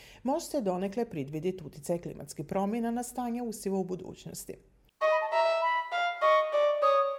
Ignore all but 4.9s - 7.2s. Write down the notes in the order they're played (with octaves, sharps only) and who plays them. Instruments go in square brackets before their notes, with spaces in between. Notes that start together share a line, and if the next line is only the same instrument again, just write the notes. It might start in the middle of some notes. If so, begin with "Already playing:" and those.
[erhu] D#5 [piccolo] C#6
[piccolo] B5
A5
[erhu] E5 [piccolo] A#5
[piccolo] B5
[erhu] F5
[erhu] D#5 [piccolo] C#6
[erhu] D5
[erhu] C#5 [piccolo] D#6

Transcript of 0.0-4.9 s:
može se donekle predvidjeti uticaj klimatskih promjena na stanje usiva u budućnosti.